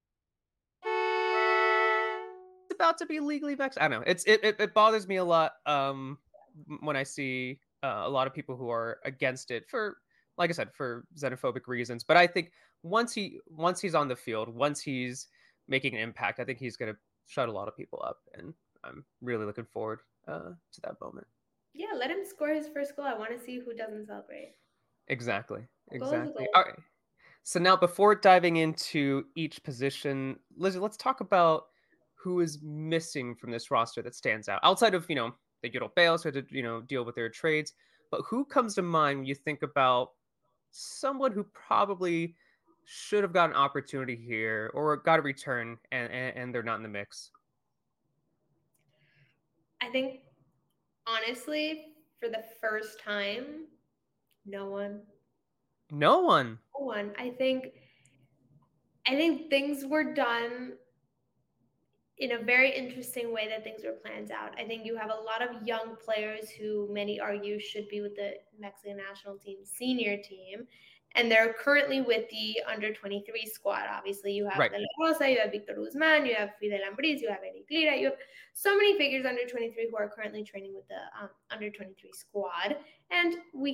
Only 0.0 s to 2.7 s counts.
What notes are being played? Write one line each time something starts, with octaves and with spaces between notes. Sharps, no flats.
F#4 A4
E5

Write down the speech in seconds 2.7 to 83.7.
about to be legally mexican i don't know. It's it, it, it bothers me a lot um when i see uh, a lot of people who are against it for like I said for xenophobic reasons. But I think once he once he's on the field, once he's making an impact, I think he's going to shut a lot of people up, and I'm really looking forward uh, to that moment. Yeah, let him score his first goal. I want to see who doesn't celebrate. Exactly. Exactly. All right. So now, before diving into each position, Lizzie, let's talk about who is missing from this roster that stands out outside of you know the Europeos who had to you know deal with their trades. But who comes to mind when you think about someone who probably should have got an opportunity here or got a return and, and, and they're not in the mix? I think honestly, for the first time, no one. No one. No one. I think I think things were done in a very interesting way that things were planned out. I think you have a lot of young players who many argue should be with the Mexican national team senior team. And they're currently with the under 23 squad. Obviously, you have right. De La Rosa, you have Victor Guzman, you have Fidel Ambriz, you have Erik Lira, you have so many figures under 23 who are currently training with the um, under 23 squad. And we